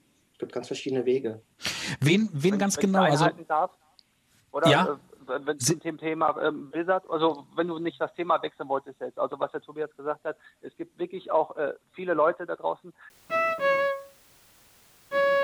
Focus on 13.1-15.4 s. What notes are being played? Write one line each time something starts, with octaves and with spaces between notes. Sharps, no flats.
E5
C#5
C#5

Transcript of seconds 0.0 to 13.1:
Es gibt ganz verschiedene Wege. Wen, wen ganz genau? Also, darf, oder ja? Äh, wenn zum Thema ähm, Blizzard, also wenn du nicht das Thema wechseln wolltest jetzt, also was der Tobias gesagt hat, es gibt wirklich auch äh, viele Leute da draußen,